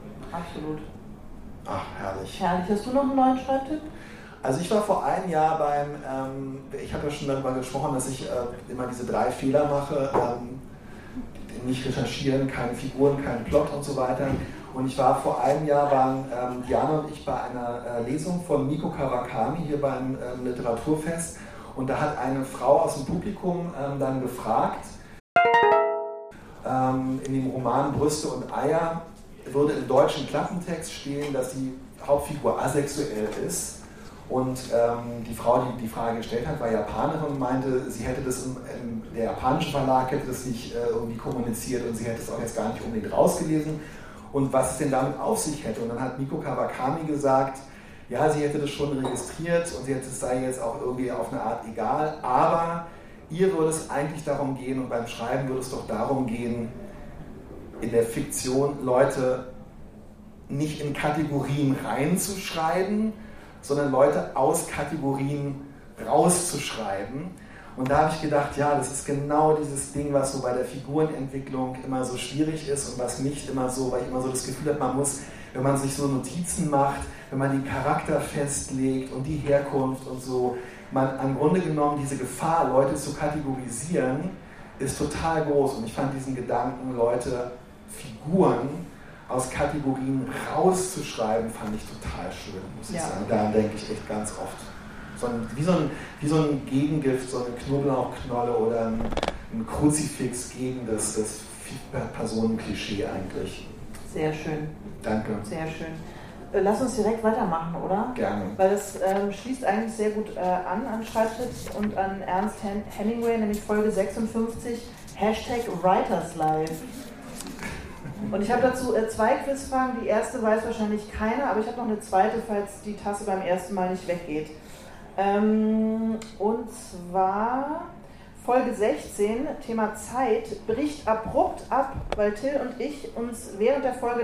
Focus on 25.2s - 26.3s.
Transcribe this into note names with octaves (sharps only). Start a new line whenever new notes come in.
F5
A#4
A#5
G#4
E5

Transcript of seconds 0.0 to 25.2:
Absolut. Ach, herrlich. Herrlich. Hast du noch einen neuen Schreibtipp? Also ich war vor einem Jahr beim, ähm, ich habe ja schon darüber gesprochen, dass ich äh, immer diese drei Fehler mache, ähm, nicht recherchieren, keine Figuren, keinen Plot und so weiter. Und ich war vor einem Jahr, waren ähm, Diana und ich bei einer äh, Lesung von Miko Kawakami hier beim ähm, Literaturfest. Und da hat eine Frau aus dem Publikum ähm, dann gefragt,